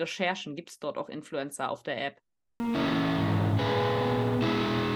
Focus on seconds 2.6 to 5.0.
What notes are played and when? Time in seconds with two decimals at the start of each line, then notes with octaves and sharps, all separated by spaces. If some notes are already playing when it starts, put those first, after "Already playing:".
Already playing: A#3
2.75 E3 C#4 E4
3.17 G#2
3.59 A#2 G#4 B4
4.01 B3
4.42 G#3 E4 G#4